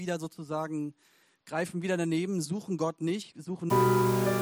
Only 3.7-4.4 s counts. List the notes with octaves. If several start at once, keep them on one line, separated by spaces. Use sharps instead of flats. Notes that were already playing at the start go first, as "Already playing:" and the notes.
Already playing: B1 B2 G3 B5
D5